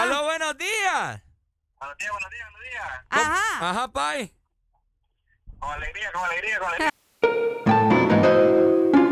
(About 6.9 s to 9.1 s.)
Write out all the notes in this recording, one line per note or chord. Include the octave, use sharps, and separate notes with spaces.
A#4
A2 G5 A5
F2 B2 F3 F#3 D4 E4
G#2 E3 A#3 B3 D#4
E4 F#4 C5 D#5
C#4 D4 F4